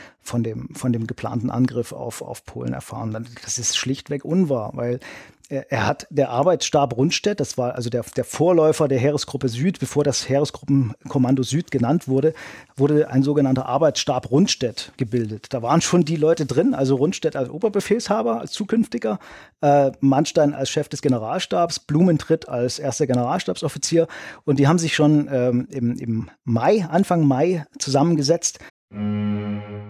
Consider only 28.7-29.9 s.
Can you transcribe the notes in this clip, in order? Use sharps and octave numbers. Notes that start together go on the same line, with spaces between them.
G#2